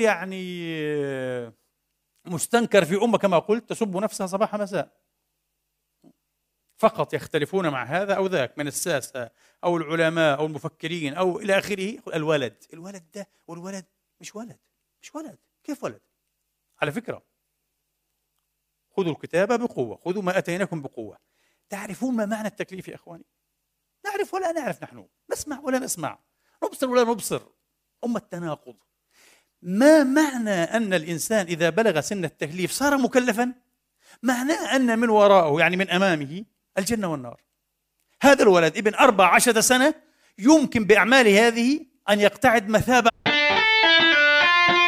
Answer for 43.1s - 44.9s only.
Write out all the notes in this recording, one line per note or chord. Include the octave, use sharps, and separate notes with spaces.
D4
G4
A4
E4
E4
D4
F4
F4